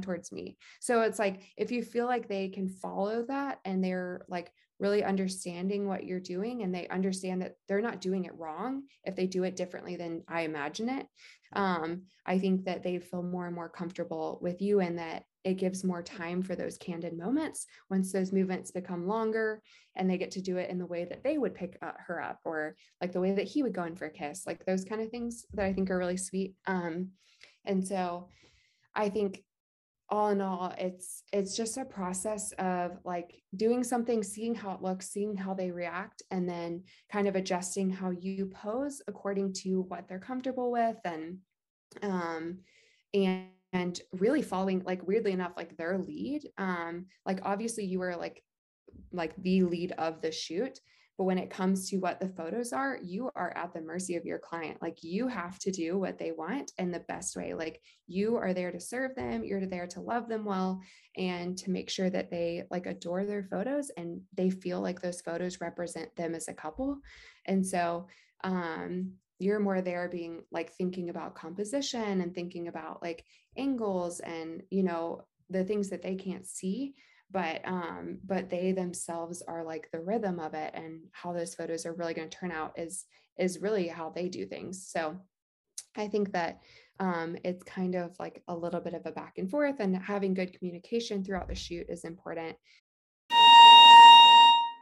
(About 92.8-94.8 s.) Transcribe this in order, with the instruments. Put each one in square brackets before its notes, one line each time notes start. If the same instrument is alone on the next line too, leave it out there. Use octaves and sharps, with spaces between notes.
[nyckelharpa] A#5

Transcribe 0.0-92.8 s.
towards me. So it's like, if you feel like they can follow that and they're like really understanding what you're doing and they understand that they're not doing it wrong if they do it differently than I imagine it. Um, I think that they feel more and more comfortable with you and that it gives more time for those candid moments once those movements become longer and they get to do it in the way that they would pick her up or like the way that he would go in for a kiss like those kind of things that i think are really sweet um, and so i think all in all it's it's just a process of like doing something seeing how it looks seeing how they react and then kind of adjusting how you pose according to what they're comfortable with and um and and really following like weirdly enough like their lead um like obviously you were like like the lead of the shoot but when it comes to what the photos are, you are at the mercy of your client. Like you have to do what they want in the best way. Like you are there to serve them, you're there to love them well and to make sure that they like adore their photos and they feel like those photos represent them as a couple. And so, um, you're more there being like thinking about composition and thinking about like angles and you know the things that they can't see but um but they themselves are like the rhythm of it and how those photos are really going to turn out is is really how they do things. So I think that um, it's kind of like a little bit of a back and forth, and having good communication throughout the shoot is important